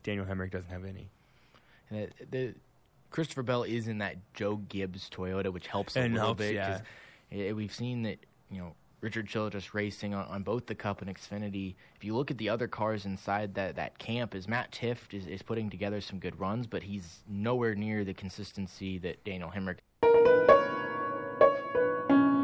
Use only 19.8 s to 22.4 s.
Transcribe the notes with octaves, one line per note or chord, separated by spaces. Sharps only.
A#4
A#4
B4
C#5
C#5
B4
C#4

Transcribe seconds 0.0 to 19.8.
Daniel Hemric doesn't have any. And the, the Christopher Bell is in that Joe Gibbs Toyota, which helps a And little helps, bit. yeah. eh, We've seen that you know Richard Childress racing on, on both the Cup and Xfinity. If you look at the other cars inside that, that camp, is Matt Tifft is, is putting together some good runs, but he's nowhere near the consistency that Daniel Hemric